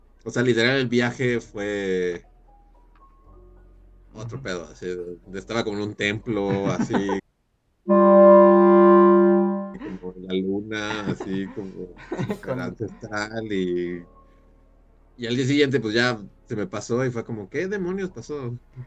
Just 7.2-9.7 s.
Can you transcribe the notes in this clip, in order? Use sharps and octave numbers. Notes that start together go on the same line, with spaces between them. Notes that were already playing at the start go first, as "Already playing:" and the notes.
G3 F4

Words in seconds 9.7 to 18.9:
como en la luna, así como ancestral y... Y al día siguiente pues ya se me pasó y fue como, ¿qué demonios pasó?